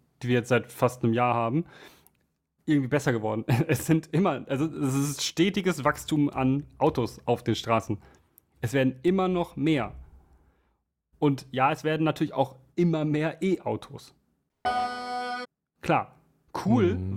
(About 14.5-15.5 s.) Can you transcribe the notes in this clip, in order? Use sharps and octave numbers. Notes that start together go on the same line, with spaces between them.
B3 F#5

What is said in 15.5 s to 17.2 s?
Klar, cool, Mhm.